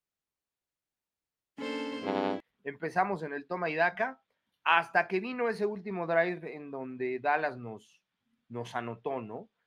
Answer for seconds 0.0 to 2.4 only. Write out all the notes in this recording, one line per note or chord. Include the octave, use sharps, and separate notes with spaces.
A#3 C#4 D4 A4 C5
G2 F#3 C4 E4 G#4